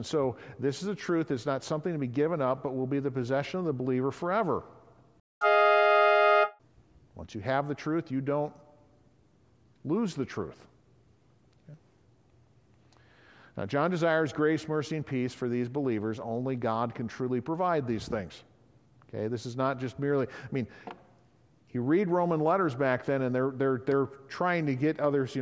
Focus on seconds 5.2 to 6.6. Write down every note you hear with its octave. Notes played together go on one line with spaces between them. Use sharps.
G#4 D#5 F5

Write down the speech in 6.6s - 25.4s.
Once you have the truth, you don't lose the truth. Now, John desires grace, mercy, and peace for these believers. Only God can truly provide these things. Okay, this is not just merely, I mean, you read Roman letters back then, and they're, they're, they're trying to get others, you